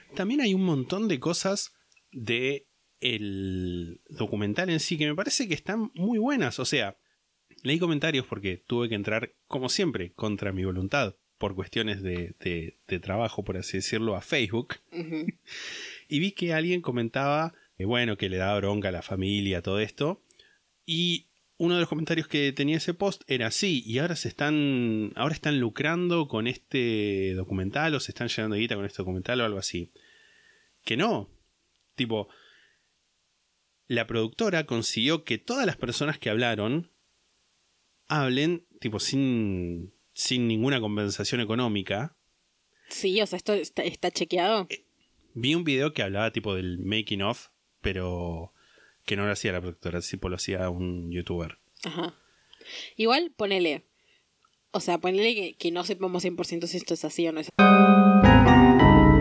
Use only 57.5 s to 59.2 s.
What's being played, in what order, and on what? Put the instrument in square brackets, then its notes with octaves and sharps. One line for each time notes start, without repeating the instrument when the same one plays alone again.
[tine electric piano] G3 G#3 C5 F#5 D#6 G6
A1 E2 C4 B4 G#5 A#5
C3 B3 F4 G4 A#5 A#6
G1 C2 C#3 D#4 A4 B5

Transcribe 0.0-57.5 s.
también hay un montón de cosas de el documental en sí que me parece que están muy buenas. O sea, leí comentarios porque tuve que entrar, como siempre, contra mi voluntad, por cuestiones de, de- de trabajo, por así decirlo, a Facebook. Y vi que alguien comentaba, que bueno, que le da bronca a la familia, todo esto. Y uno de los comentarios que tenía ese post era así, y ahora se están, ahora están lucrando con este documental, o se están llenando de guita con este documental o algo así. Que no. Tipo, la productora consiguió que todas las personas que hablaron hablen, tipo, sin, sin ninguna compensación económica. Sí, o sea, esto está, está chequeado. Vi un video que hablaba tipo del making of, pero que no lo hacía la productora, tipo lo hacía un youtuber. Ajá. Igual, ponele. O sea, ponele que, que no sepamos 100% si esto es así o no es